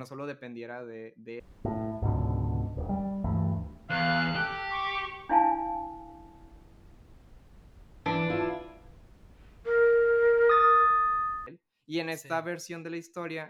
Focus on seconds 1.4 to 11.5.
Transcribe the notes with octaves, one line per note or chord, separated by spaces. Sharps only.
A2
C#2 G#2 B2 D3
D#1
G3
D2 G2 E3 A3
E2 F5 F#6
G4 A4
C#6 D6
D4 E4 F5 G#5 A5
E3 D4
E4 F4
A#4
D#6 A6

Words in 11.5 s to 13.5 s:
él. Y en esta Sí. versión de la historia,